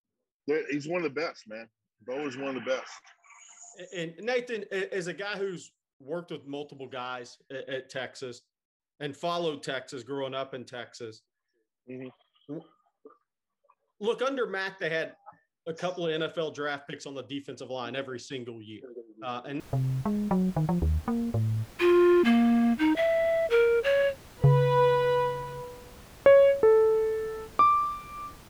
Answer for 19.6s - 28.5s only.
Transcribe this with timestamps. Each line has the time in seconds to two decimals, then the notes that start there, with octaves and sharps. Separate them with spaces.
19.73 C3
20.05 G#3
20.31 F#3
20.56 D#3
20.69 F3
20.82 D#2
21.08 A#3
21.34 A2
21.80 F4
22.25 A#3
22.79 D#4
22.96 E5
23.50 A#4
23.84 C#5
24.44 C#3 B4
26.26 C#5
26.63 A4
27.59 D6